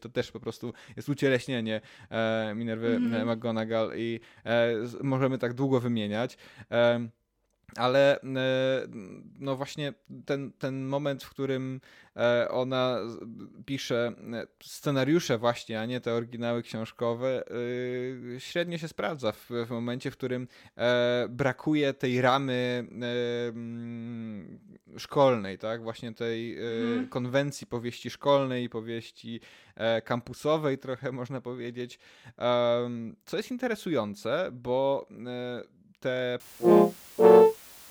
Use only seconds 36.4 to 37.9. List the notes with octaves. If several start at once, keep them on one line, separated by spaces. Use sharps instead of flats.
A#2 F3 G#3
A#2 F#3 A4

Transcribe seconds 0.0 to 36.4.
to też po prostu jest ucieleśnienie Minervy mm -hmm. McGonagall i możemy tak długo wymieniać. Ale e, no właśnie ten, ten moment, w którym e, ona pisze e, scenariusze właśnie, a nie te oryginały książkowe, średnio się sprawdza w, w momencie, w którym brakuje tej ramy mm, szkolnej, tak? Właśnie tej hmm. konwencji powieści szkolnej, powieści kampusowej trochę można powiedzieć. Co jest interesujące, bo te